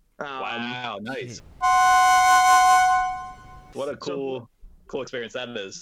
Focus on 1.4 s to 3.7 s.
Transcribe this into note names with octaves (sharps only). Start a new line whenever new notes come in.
F#5 C6